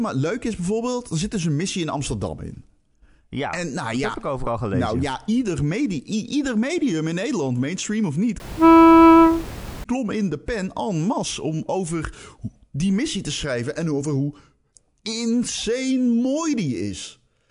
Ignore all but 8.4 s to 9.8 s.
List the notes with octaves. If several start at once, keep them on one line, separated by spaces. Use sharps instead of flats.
E4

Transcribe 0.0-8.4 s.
Maar het leuke is bijvoorbeeld... Er zit dus een missie in Amsterdam in. ja, en, nou, dat ja. heb ik overal gelezen. Nou ja, ieder, medi ieder medium in Nederland, mainstream of niet...